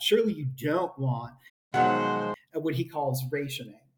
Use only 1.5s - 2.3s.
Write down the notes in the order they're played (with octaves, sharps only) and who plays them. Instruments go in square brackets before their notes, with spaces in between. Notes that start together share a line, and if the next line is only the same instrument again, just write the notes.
[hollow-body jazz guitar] B2 D#3 F#3 [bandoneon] F3 G#3 [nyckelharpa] C5 [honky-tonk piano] F#5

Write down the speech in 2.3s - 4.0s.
what he calls rationing